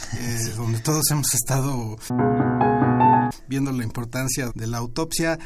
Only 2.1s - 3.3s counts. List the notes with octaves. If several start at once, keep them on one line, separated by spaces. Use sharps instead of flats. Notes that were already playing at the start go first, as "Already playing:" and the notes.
Already playing: B2
C#2
B2
C#2 G#5
B2
C#2 A5
G#5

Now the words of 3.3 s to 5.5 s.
viendo la importancia de la autopsia.